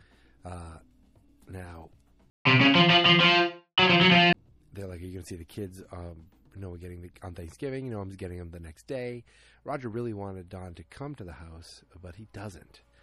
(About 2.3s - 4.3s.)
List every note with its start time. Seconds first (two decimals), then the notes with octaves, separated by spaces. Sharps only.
2.47 C3
2.61 C#3
2.75 F3
2.90 F3
3.06 F3
3.20 F3
3.79 F#3
3.89 F3
4.01 F#3
4.11 F3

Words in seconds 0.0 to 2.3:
Uh, now,